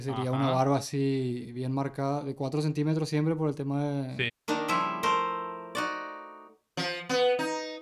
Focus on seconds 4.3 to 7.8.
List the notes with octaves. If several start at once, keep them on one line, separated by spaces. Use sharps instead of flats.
D#3 A#3 D4 D#4
C#3 F3 G3 E4 E5
A3 A#4 C5
D#4 F#4 D5
F3
B3
D#4